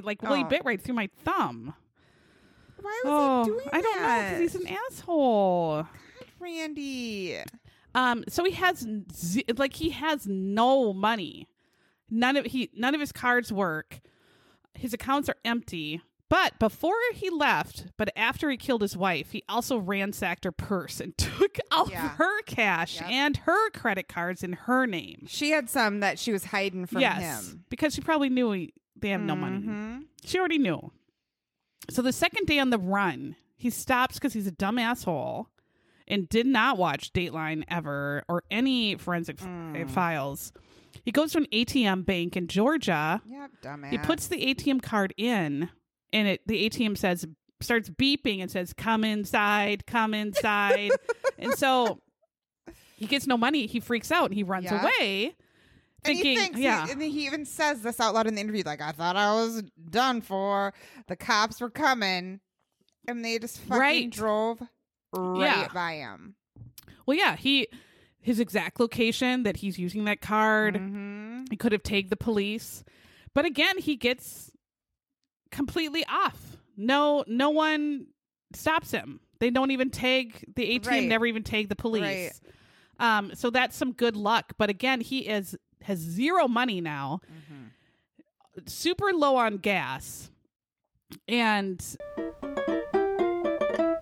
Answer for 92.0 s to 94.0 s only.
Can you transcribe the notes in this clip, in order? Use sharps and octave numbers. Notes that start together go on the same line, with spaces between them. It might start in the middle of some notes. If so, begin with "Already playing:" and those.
Already playing: D5
E4 A#4
C#4 D5
C#5
E4 A#4 D5
E4 G4 G5
F4 A#4 F5
E4 D5
D5
A#4
D5
E4 E5